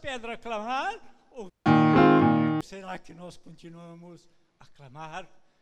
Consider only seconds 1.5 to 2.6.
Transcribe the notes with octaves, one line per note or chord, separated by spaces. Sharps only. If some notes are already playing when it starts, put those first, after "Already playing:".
A#2 D#3
G#3 C4 F4
A#2